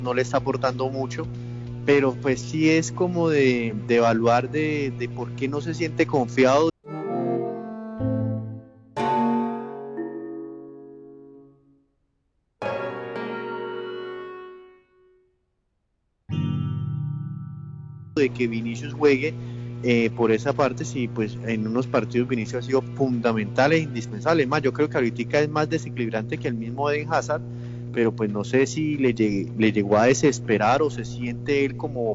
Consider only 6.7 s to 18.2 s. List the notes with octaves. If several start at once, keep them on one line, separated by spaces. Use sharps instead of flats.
D#3 G3 A4
C3 F3 A#3
A3
A2 C4
C#3 A#3 F#4 D5 A5 C6
E4
B2 G3 C#4 A#4 C#5 G#5
G#3 A#3 F#4
G2 A#2 D3 E3 F#3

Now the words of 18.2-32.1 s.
de que Vinicius juegue. Eh, por esa parte, sí, pues en unos partidos Vinicius ha sido fundamental e indispensable. más, yo creo que ahorita es más desequilibrante que el mismo Eden Hazard, pero pues no sé si le, le llegó a desesperar o se siente él como